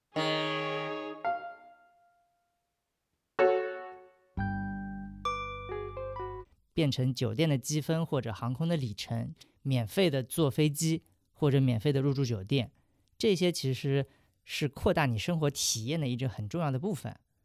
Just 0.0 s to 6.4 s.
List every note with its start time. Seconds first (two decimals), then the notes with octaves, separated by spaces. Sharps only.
0.16 D#3 G#4 C#5
1.25 F5
3.39 F#4 A4 C#5
4.37 G1 G3 G5 G6
5.25 B4 D6
5.69 F#4 G#4
5.97 C5
6.16 F#4 B5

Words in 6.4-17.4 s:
变成酒店的积分或者航空的里程，免费的坐飞机或者免费的入住酒店，这些其实是扩大你生活体验的一种很重要的部分。